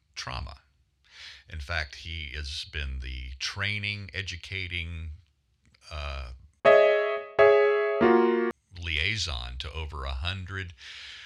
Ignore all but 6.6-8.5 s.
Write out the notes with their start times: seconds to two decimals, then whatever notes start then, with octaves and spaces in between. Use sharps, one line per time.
6.65 G#4 C#5 D#5 E5
7.39 G#4 C#5 E5
8.01 A#3 F4 F#4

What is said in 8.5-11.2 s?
liaison to over a hundred